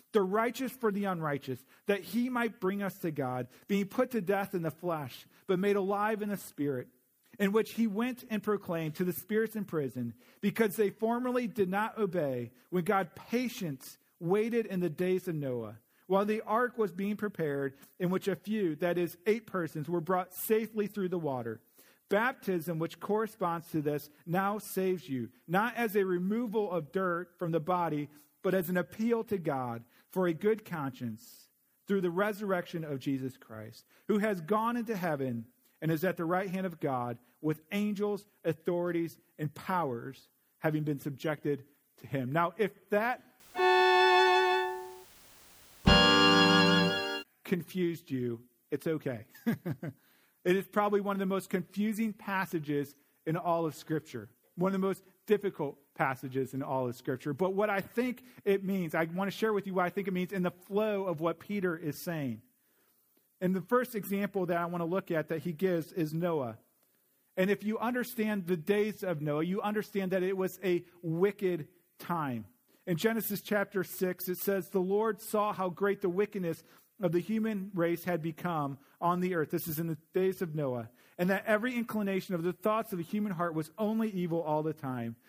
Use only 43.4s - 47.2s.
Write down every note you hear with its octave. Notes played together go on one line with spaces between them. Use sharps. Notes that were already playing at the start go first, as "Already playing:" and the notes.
F#4 A5
G2 F3 G3 A#3 D4 G4 F6 G#6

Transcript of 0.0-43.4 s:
the righteous for the unrighteous, that he might bring us to God, being put to death in the flesh, but made alive in the spirit, in which he went and proclaimed to the spirits in prison, because they formerly did not obey, when God patience waited in the days of Noah while the ark was being prepared, in which a few, that is, eight persons, were brought safely through the water. Baptism, which corresponds to this, now saves you, not as a removal of dirt from the body, but as an appeal to God for a good conscience through the resurrection of Jesus Christ, who has gone into heaven and is at the right hand of God with angels, authorities, and powers having been subjected to him. Now, if that